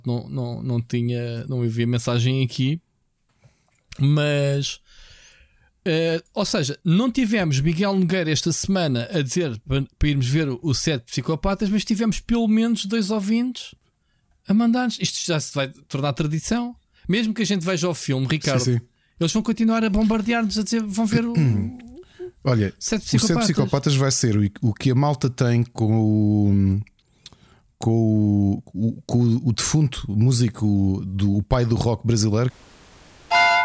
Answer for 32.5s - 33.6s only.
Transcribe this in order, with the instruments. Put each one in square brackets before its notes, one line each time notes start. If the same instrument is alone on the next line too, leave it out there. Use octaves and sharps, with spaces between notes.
[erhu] F5 [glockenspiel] A5 B5 F#6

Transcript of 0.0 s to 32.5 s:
não, não, não tinha, não envia mensagem aqui. Mas, eh, ou seja, não tivemos Miguel Nogueira esta semana a dizer para, para irmos ver o, o Sete Psicopatas, mas tivemos pelo menos dois ouvintes a mandar-nos. Isto já se vai tornar tradição. Mesmo que a gente veja o filme, Ricardo, Sim, sim. Eles vão continuar a bombardear-nos a dizer vão ver o Olha, Sete o Sete Psicopatas. Vai ser o, o que a malta tem com o. Com o, o- com o- o defunto músico do o pai do rock brasileiro,